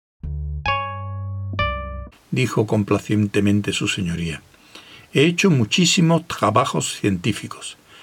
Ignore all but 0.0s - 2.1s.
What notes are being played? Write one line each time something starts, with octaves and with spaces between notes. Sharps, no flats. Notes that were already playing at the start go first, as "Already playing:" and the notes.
D2
G2 C#5 G#5
C2 F#2 D5